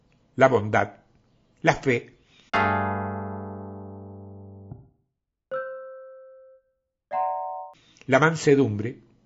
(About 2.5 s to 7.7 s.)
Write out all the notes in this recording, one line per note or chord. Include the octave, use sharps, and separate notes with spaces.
G2 A3 G#4 F5
C5 E6 G6
D5 E5 F#5 A#5 C6